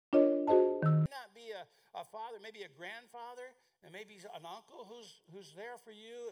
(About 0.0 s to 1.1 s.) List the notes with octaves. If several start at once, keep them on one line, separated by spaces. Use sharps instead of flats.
D4 F4 A#4 C#5 D#5
F#4 G#4 C5 D#5 A5
D#3 E6